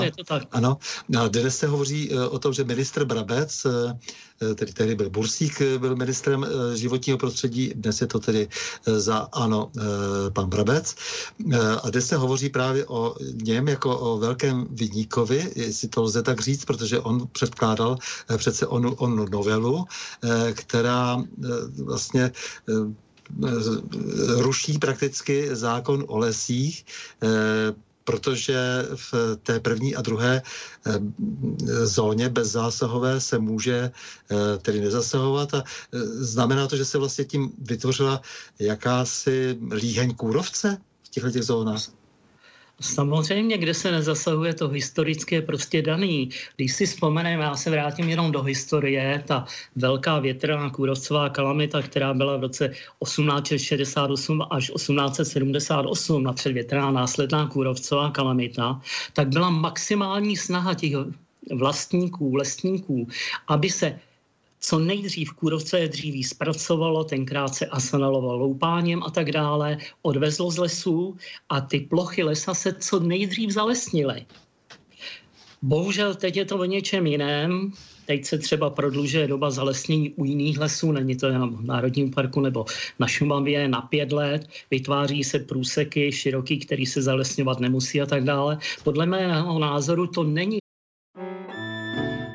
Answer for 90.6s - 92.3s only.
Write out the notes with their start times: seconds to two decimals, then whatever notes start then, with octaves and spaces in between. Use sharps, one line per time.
91.16 F#3 G3
91.51 A2 E4 A6
91.93 D2 B2